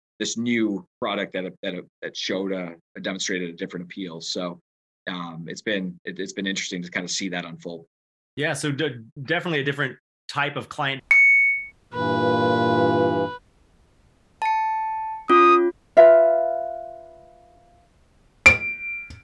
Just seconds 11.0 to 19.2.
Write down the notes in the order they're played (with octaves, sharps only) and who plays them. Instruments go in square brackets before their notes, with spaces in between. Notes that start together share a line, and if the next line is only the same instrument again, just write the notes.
[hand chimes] C#7
[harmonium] G2 E3 [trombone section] A#2 F4 [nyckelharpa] B4
[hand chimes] A5 C#7
[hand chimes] C#4 F4 [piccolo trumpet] D#6
[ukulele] F4 B4 E5 F5
[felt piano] D7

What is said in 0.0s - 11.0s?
this new product that that that showed a, a demonstrated a different appeal. So um, it's been it, has been interesting to kind of see that unfold. Yeah, so d- definitely a different type of client,